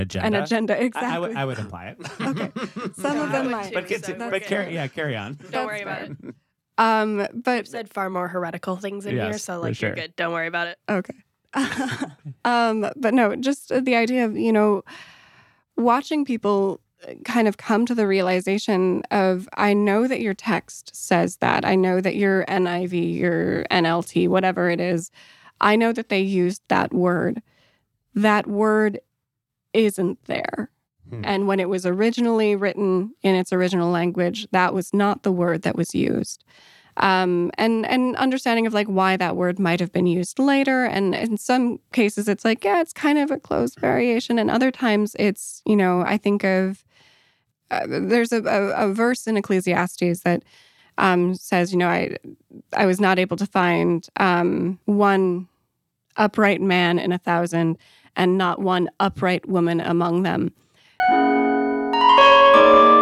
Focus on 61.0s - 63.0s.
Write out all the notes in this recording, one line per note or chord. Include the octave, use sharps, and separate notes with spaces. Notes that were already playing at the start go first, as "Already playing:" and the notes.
Already playing: F#5 F#6
A#3 C#4 E4 G#4
A#5
B5
C6
C#5 C#6
A#3 D#4 G#4 D5 D6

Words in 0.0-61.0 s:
agenda. an agenda exactly I, would, imply it. Okay. Some of them might. But, so conti- that's but carry, yeah, carry on. Don't worry about it. um, but I've said far more heretical things in here, so like sure. you're good. Don't worry about it. Okay. um, but no, just the idea of, you know, watching people kind of come to the realization of I know that your text says that. I know that your NIV, your NLT, whatever it is, I know that they used that word. That word isn't there. Hmm. And when it was originally written in its original language, that was not the word that was used. Um, and and understanding of like why that word might have been used later, and in some cases it's like yeah, it's kind of a close variation, and other times it's you know I think of uh, there's a, a, a verse in Ecclesiastes that um, says you know I I was not able to find um, one upright man in a thousand, and not one upright woman among them.